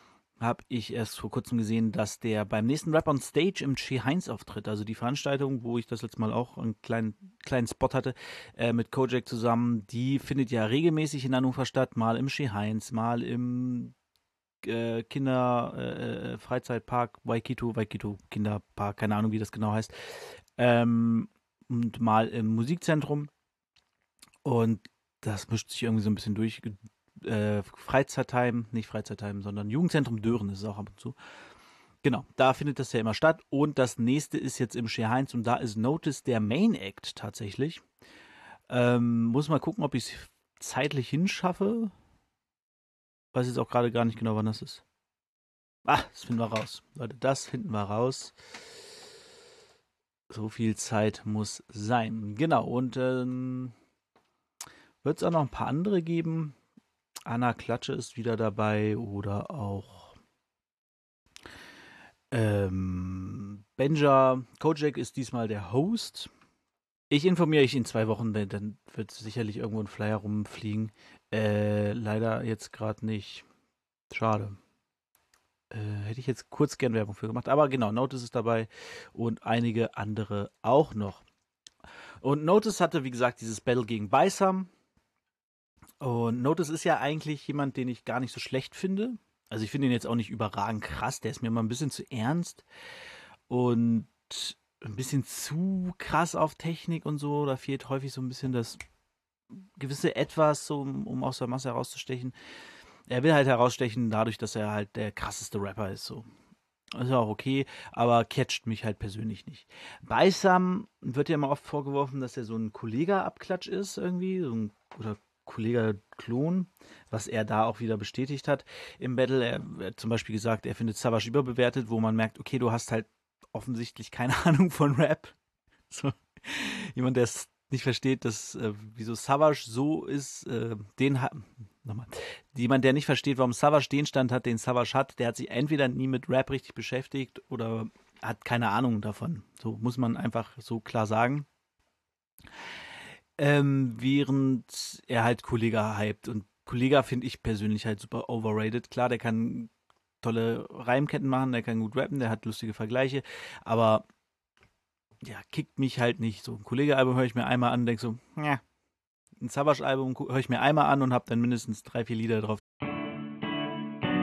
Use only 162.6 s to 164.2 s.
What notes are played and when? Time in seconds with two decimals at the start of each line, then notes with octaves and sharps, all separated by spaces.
162.82 D3 A3 E4
163.43 D3 A3 E4
164.03 D3 F#3 B3 D4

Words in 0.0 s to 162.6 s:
Habe ich erst vor kurzem gesehen, dass der beim nächsten Rap on Stage im Che Heinz auftritt. Also die Veranstaltung, wo ich das letzte Mal auch einen kleinen, kleinen Spot hatte, äh, mit Kojak zusammen, die findet ja regelmäßig in Hannover statt. Mal im Che Heinz, mal im äh, Kinder äh, äh, Freizeitpark Waikito, Waikito Kinderpark, keine Ahnung, wie das genau heißt. Ähm, und mal im Musikzentrum. Und das mischt sich irgendwie so ein bisschen durch. Äh, Freizeitheim, nicht Freizeitheim, sondern Jugendzentrum Dören ist es auch ab und zu. Genau, da findet das ja immer statt. Und das nächste ist jetzt im Share Heinz und da ist Notice der Main Act tatsächlich. Ähm, muss mal gucken, ob ich es zeitlich hinschaffe. Weiß jetzt auch gerade gar nicht genau, wann das ist. Ah, das finden wir raus. Leute, das finden wir raus. So viel Zeit muss sein. Genau, und ähm, wird es auch noch ein paar andere geben. Anna Klatsche ist wieder dabei oder auch ähm, Benja Kojak ist diesmal der Host. Ich informiere euch in zwei Wochen, dann wird sicherlich irgendwo ein Flyer rumfliegen. Äh, leider jetzt gerade nicht. Schade. Äh, hätte ich jetzt kurz gern Werbung für gemacht. Aber genau, Notice ist dabei und einige andere auch noch. Und Notice hatte, wie gesagt, dieses Battle gegen Beisam. Und Notice ist ja eigentlich jemand, den ich gar nicht so schlecht finde. Also ich finde ihn jetzt auch nicht überragend krass. Der ist mir immer ein bisschen zu ernst. Und ein bisschen zu krass auf Technik und so. Da fehlt häufig so ein bisschen das gewisse Etwas, so, um, um aus der Masse herauszustechen. Er will halt herausstechen dadurch, dass er halt der krasseste Rapper ist, so. Ist ja auch okay, aber catcht mich halt persönlich nicht. Bei Sam wird ja immer oft vorgeworfen, dass er so ein Kollega-Abklatsch ist, irgendwie, so ein, oder Kollega-Klon, was er da auch wieder bestätigt hat im Battle. Er hat zum Beispiel gesagt, er findet Savage überbewertet, wo man merkt, okay, du hast halt offensichtlich keine Ahnung von Rap. So, jemand, der es nicht versteht, dass äh, wieso Savage so ist, äh, den hat nochmal. Jemand, der nicht versteht, warum Savage den Stand hat, den Savage hat, der hat sich entweder nie mit Rap richtig beschäftigt oder hat keine Ahnung davon. So muss man einfach so klar sagen. Ähm, während er halt Kollega hypt und Kollega finde ich persönlich halt super overrated. Klar, der kann tolle Reimketten machen, der kann gut rappen, der hat lustige Vergleiche, aber ja, kickt mich halt nicht. So ein Kollege-Album höre ich mir einmal an und denke so, ja, ein Savage-Album höre ich mir einmal an und habe dann mindestens drei, vier Lieder drauf,